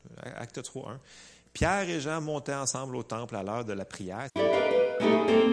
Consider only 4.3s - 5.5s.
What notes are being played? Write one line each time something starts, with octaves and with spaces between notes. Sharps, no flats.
E4 G4 A4 D5
G4 A#4 B4 D#5 F5
B4
A3 C#4 D#4 E4 G4 A4
G#4
A#3 C4 A4